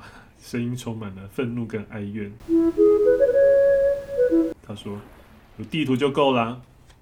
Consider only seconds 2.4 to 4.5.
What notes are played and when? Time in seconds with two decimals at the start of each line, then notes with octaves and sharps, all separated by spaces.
2.49 E4
2.77 G#4
3.05 B4
3.19 C#5
3.27 B4
3.33 C#5
4.17 B4
4.31 E4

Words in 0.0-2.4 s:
声音充满了愤怒跟哀怨。